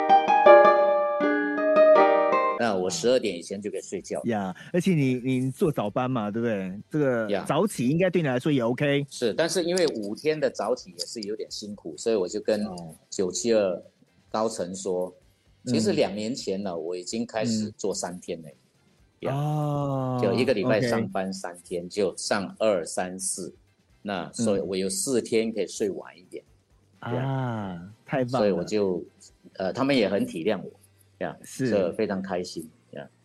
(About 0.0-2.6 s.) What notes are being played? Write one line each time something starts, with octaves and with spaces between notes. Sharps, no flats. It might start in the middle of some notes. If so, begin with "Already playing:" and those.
Already playing: D#4 G4 A#4
G5
G#5
F4 G#4 D5
D5
D4 G#4
D#5
D#5
D#4 G4 A#4 D5
C5